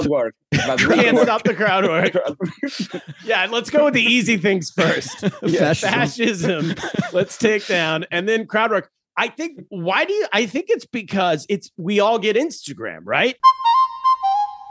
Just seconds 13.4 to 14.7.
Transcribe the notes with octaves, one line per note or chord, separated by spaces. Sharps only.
C6
A#5
C6
C6
G5
G#5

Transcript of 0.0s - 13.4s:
crowd work. But We can't work. stop the crowd work. Yeah, let's go with the easy things first. Yes. Fascism. Let's take down and then crowd work. I think why do you I think it's because it's we all get Instagram, right?